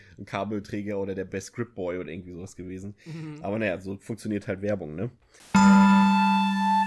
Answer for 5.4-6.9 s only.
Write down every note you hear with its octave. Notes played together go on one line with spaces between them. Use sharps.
G3 A5 B5